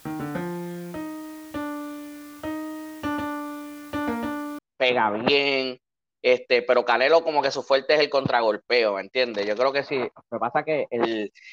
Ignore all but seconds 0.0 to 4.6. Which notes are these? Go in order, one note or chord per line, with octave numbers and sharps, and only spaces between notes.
D#3
D3
F3
D#4
D4
D#4
D4
D4
D4
A#3
D4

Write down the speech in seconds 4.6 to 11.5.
pega bien. Este, pero Canelo como que su fuerte es el contragolpeo, ¿me entiendes? Yo creo que sí. Que pasa que el,